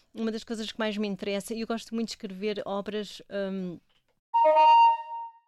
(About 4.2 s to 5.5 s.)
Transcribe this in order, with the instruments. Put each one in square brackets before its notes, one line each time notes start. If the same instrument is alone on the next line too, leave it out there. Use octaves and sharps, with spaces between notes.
[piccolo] A#5
D#5
A#5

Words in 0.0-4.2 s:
uma das coisas que mais me interessa, e eu gosto muito de escrever obras. Hum,